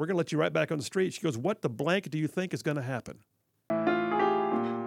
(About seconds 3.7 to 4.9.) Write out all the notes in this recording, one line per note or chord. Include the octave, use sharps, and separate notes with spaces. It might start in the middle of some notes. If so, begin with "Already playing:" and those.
Already playing: A2 E3 E4
F4
G#4
G4
A#2